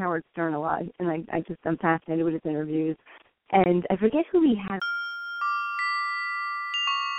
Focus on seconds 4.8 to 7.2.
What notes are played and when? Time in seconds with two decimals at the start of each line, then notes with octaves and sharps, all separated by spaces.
4.82 F6
5.41 D6
5.79 B6
6.74 F7
6.87 C#6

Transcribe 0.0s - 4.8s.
Howard Stern a lot, and I, I just I'm fascinated with his interviews. And I forget who he had